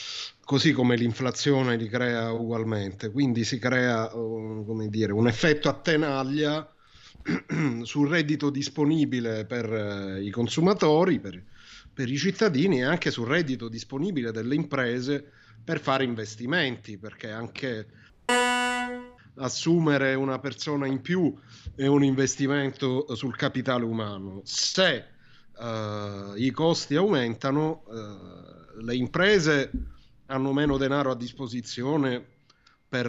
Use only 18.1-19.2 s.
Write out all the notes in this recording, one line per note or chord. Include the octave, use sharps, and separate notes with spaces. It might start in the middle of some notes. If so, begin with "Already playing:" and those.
B3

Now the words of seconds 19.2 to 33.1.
assumere una persona in più è un investimento sul capitale umano. Se uh, i costi aumentano, uh, le imprese hanno meno denaro a disposizione per